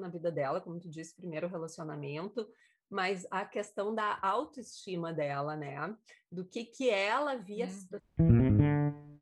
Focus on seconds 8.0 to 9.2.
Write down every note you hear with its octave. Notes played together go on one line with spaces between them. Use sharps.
E3
A#2
C3
G#2
D3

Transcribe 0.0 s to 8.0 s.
na vida dela, como tu disse, primeiro relacionamento, mas a questão da autoestima dela, né? Do que, que ela via uhum.